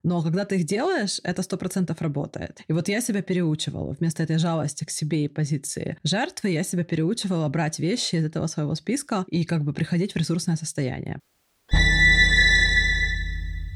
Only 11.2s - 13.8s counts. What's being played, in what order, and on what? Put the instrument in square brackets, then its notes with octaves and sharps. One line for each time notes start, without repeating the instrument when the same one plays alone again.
[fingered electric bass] F#1 D#2 [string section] A6 B6